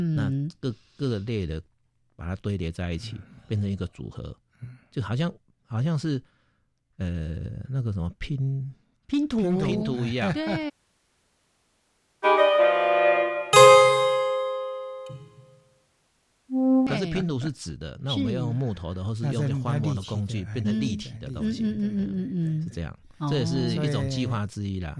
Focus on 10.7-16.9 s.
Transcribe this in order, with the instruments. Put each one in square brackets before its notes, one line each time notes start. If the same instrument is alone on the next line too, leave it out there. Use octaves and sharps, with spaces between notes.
[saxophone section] G#3 D#4 G4 [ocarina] B5
[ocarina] D5 [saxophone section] D#5
[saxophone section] B2 F3 F4
[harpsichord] G#4 C5
[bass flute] C4